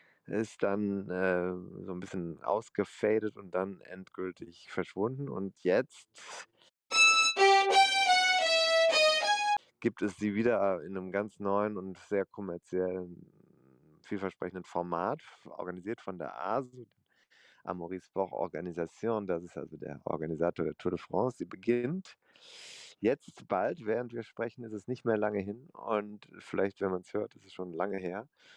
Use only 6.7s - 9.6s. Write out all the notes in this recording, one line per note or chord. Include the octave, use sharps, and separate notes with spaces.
E6
G4
G5
F#5
E5
D#5
G#5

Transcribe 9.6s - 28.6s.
gibt es sie wieder in einem ganz neuen und sehr kommerziellen vielversprechenden Format, organisiert von der ASO, Amaury Sport Organisation. Das ist also der Organisator der Tour de France. Sie beginnt jetzt bald, während wir sprechen, ist es nicht mehr lange hin. Und vielleicht, wenn man es hört, ist es schon lange her.